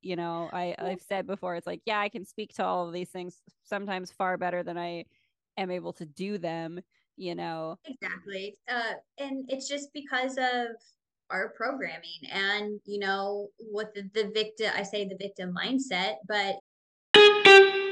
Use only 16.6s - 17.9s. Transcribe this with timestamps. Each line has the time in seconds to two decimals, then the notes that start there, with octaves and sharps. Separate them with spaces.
17.16 G#4
17.46 G4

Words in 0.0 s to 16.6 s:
you know i i've said before it's like yeah i can speak to all of these things sometimes far better than i am able to do them you know Exactly. Uh, and it's just because of our programming and, you know, with the, the victim, I say the victim mindset, but,